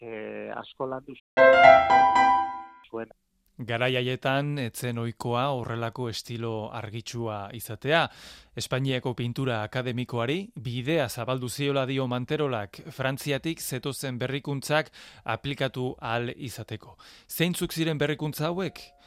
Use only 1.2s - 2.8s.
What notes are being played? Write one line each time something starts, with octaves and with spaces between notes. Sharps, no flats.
C5 E5
F5
E5 G5
G5 B5
G5 B5